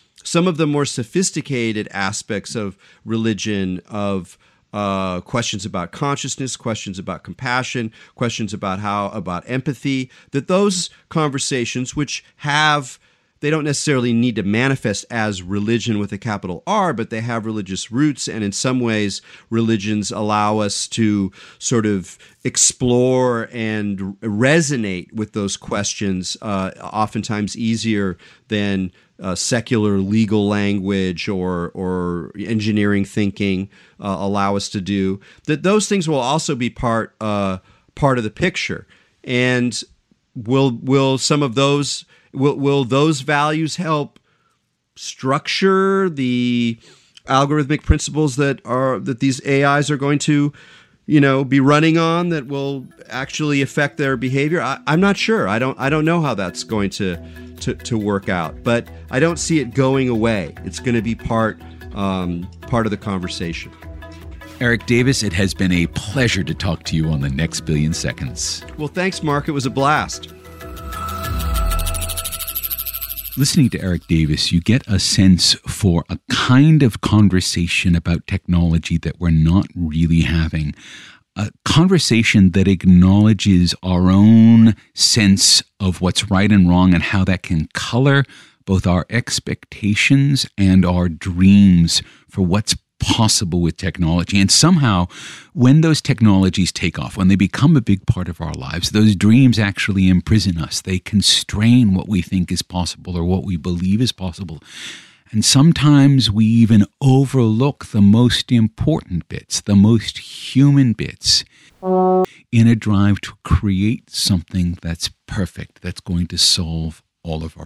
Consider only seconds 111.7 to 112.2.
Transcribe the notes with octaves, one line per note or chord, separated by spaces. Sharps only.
F#3